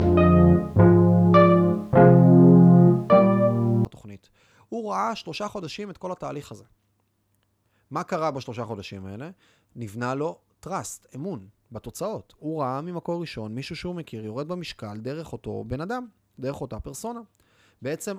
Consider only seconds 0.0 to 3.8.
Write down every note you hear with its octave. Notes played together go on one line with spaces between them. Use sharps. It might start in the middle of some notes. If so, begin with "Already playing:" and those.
Already playing: F2 D3 F3 G#3
D#5
G#2 F3 G#3
D5
C3 F3 G#3
A#2 G3 D5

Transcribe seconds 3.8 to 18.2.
התוכנית. הוא ראה שלושה חודשים את כל התהליך הזה. מה קרה בשלושה חודשים האלה? נבנה לו trust, אמון, בתוצאות. הוא ראה ממקור ראשון מישהו שהוא מכיר יורד במשקל דרך אותו בן אדם, דרך אותה פרסונה. בעצם